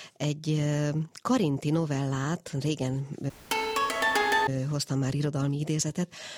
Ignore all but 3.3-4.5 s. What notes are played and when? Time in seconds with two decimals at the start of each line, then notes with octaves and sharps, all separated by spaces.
3.51 A4
3.76 C#5
3.90 E5
4.02 A5
4.15 G#4
4.32 A5